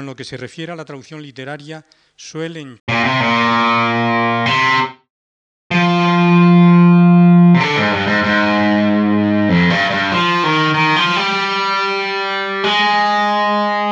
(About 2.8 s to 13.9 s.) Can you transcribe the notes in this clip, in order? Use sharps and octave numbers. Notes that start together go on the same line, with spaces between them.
A#2
C3
A#2
C3
F3
C3
D3
G#2
G2
G#2
G#2
F2
G2
G2
F3
D#3
D#3
F3
G3
G#3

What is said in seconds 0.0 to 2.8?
en lo que se refiere a la traducción literaria suelen